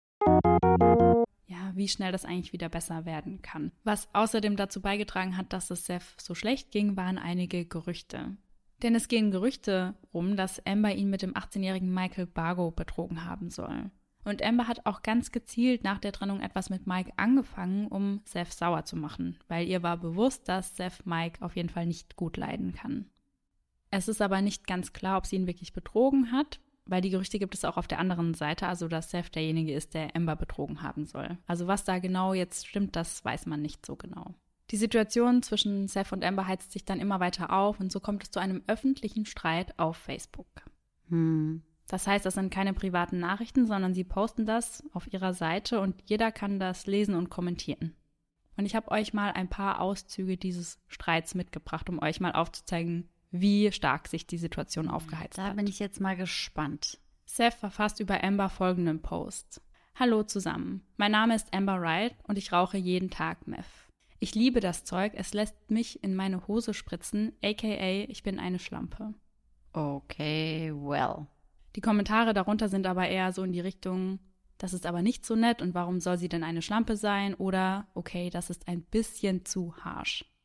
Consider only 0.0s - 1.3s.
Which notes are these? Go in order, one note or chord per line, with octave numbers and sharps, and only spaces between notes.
G#4
F2 D#4 F#4
F2 F4 G#4
F2 F#4 A#4
A#3 F4 G#4
F2 F4